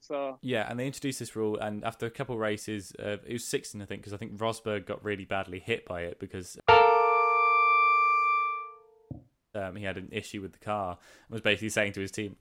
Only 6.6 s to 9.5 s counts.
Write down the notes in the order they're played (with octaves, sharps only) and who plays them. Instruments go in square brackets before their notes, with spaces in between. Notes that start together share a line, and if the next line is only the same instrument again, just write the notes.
[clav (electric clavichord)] A4 A#4 F5 [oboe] D6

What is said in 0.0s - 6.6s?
So Yeah, and they introduced this rule, and after a couple of races, uh, it was 16, I think, because I think Rosberg got really badly hit by it because